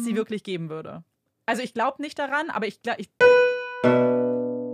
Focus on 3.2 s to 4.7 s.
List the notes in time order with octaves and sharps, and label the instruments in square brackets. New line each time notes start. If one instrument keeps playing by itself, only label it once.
[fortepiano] B4
[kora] B2 D4 E5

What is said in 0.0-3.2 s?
sie wirklich geben würde. Also ich glaube nicht daran, aber ich, ich